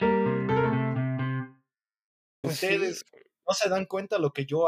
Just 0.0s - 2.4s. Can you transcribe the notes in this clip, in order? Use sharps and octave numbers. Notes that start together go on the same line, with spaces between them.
G3 A#3 A#4
C3
C3 A4
A#4
A3 A4
C3
C3
C3